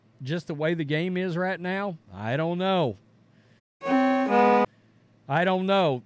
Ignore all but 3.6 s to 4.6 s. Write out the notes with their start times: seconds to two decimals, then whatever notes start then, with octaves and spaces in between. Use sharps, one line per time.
3.83 C4 C#5
4.28 G#3 B3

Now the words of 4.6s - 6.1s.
I don't know.